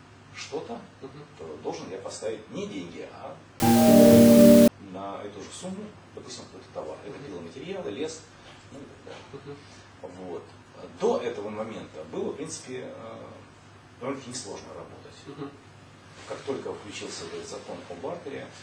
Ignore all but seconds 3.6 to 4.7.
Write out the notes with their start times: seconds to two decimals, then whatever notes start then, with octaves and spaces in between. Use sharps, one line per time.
3.62 A#2 G5
3.74 D#5
3.86 G3 A#3 D4 D5
3.99 A#4
4.11 A#2 A#4
4.28 D5
4.35 G3 A#3 D4
4.43 D5